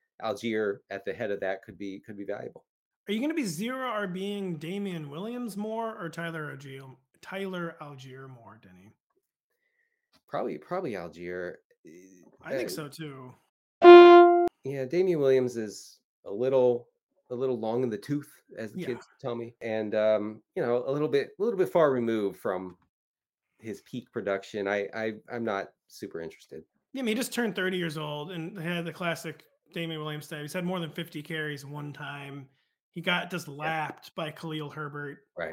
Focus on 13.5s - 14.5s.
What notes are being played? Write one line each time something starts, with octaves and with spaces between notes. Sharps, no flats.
F4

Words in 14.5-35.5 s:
Yeah, Damien Williams is a little a little long in the tooth, as the Yeah. kids tell me, and um, you know a little bit a little bit far removed from his peak production. I, I I'm not super interested. Yeah, I mean, he just turned 30 years old and had the classic Damien Williams stat. He's had more than 50 carries one time. He got just lapped by Khalil Herbert Right.